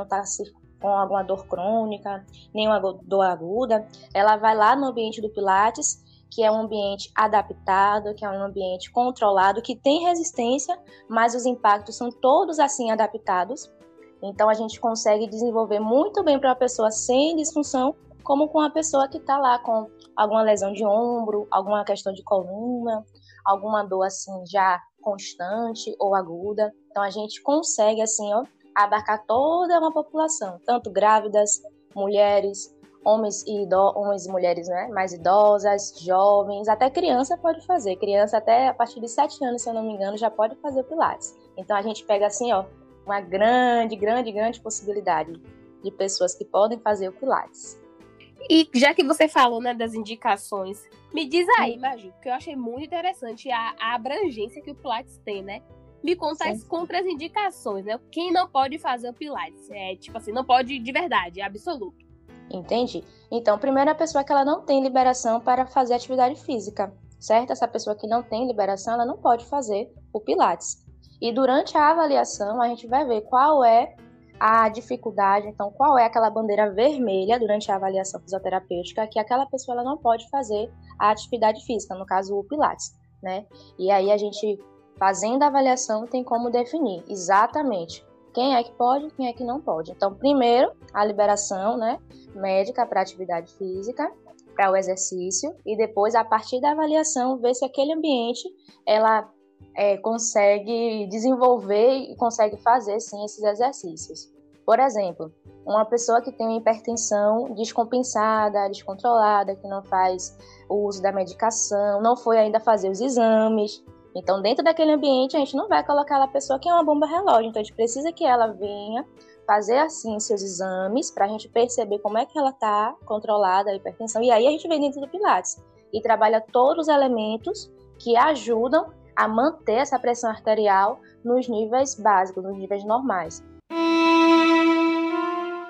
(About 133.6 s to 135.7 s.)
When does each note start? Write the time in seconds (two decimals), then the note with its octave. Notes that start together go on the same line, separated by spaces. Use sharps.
133.74 E4
135.09 F4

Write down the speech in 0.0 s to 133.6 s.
está com alguma dor crônica, nenhuma dor aguda, ela vai lá no ambiente do Pilates que é um ambiente adaptado, que é um ambiente controlado, que tem resistência, mas os impactos são todos assim adaptados. Então a gente consegue desenvolver muito bem para uma pessoa sem disfunção, como com uma pessoa que está lá com alguma lesão de ombro, alguma questão de coluna, alguma dor assim já constante ou aguda. Então a gente consegue assim, ó, abarcar toda uma população, tanto grávidas, mulheres, homens e, ido, homens e mulheres né, mais idosas, jovens, até criança pode fazer. Criança até a partir de 7 anos, se eu não me engano, já pode fazer Pilates. Então a gente pega assim, ó, uma grande, grande, grande possibilidade de pessoas que podem fazer o Pilates. E já que você falou né, das indicações, me diz aí, Maju, que eu achei muito interessante a, a abrangência que o Pilates tem, né? Me conta Sim. as contraindicações, né? Quem não pode fazer o Pilates? É tipo assim, não pode de verdade, é absoluto. Entende? Então, primeiro a pessoa que ela não tem liberação para fazer atividade física, certo? Essa pessoa que não tem liberação, ela não pode fazer o Pilates. E durante a avaliação, a gente vai ver qual é a dificuldade, então qual é aquela bandeira vermelha durante a avaliação fisioterapêutica que aquela pessoa ela não pode fazer a atividade física, no caso o Pilates, né? E aí a gente fazendo a avaliação tem como definir exatamente quem é que pode e quem é que não pode. Então, primeiro, a liberação né, médica para atividade física, para o exercício, e depois, a partir da avaliação, ver se aquele ambiente ela é, consegue desenvolver e consegue fazer sim esses exercícios. Por exemplo, uma pessoa que tem hipertensão descompensada, descontrolada, que não faz o uso da medicação, não foi ainda fazer os exames. Então, dentro daquele ambiente, a gente não vai colocar a pessoa que é uma bomba relógio. Então, a gente precisa que ela venha fazer assim seus exames para a gente perceber como é que ela está controlada a hipertensão. E aí a gente vem dentro do Pilates e trabalha todos os elementos que ajudam a manter essa pressão arterial nos níveis básicos, nos níveis normais.